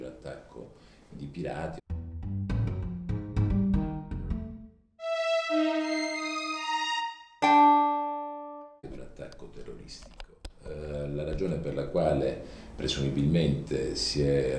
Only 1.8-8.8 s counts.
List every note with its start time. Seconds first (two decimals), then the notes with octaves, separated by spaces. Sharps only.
1.90 E2
2.23 G2
2.49 A1
2.67 F#2
2.82 F3
3.09 G#2
3.36 G#2
3.50 G3
3.74 D#3
4.11 F1
4.30 A3
4.98 E5
5.48 D#4
5.78 C7
6.10 D#6
6.52 A#5
7.42 D4 G5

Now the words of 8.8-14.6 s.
o di un attacco terroristico. Eh, la ragione per la quale presumibilmente si è